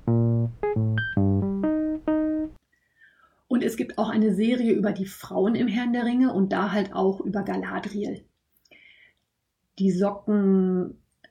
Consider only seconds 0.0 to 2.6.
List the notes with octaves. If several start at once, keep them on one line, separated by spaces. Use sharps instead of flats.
A#2
G#4
A2
G6
G2
G3
D#4
D#4